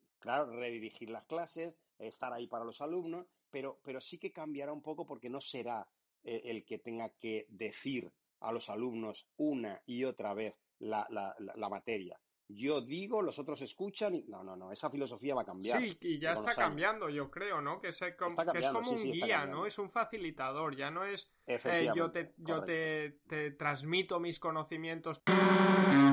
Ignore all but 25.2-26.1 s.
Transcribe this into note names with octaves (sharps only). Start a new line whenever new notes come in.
F#3 G3
C#3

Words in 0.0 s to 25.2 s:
claro, redirigir las clases, estar ahí para los alumnos, pero, pero sí que cambiará un poco porque no será eh, el que tenga que decir a los alumnos una y otra vez la, la, materia. Yo digo, los otros escuchan y no, no, no, esa filosofía va a cambiar. Sí, y ya está cambiando, yo creo, ¿no? Que, es como un guía, ¿no? Es un facilitador, ya no es eh, yo, te, yo te, te, transmito mis conocimientos,